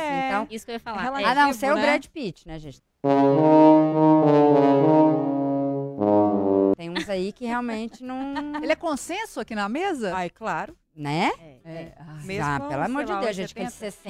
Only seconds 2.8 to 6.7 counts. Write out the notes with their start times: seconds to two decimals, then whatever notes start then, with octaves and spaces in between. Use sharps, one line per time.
3.04 C#3
3.33 D#3
3.92 D#3
4.22 D3
4.51 C#3
4.80 D#3
5.10 C#3
5.98 G#2
6.28 G2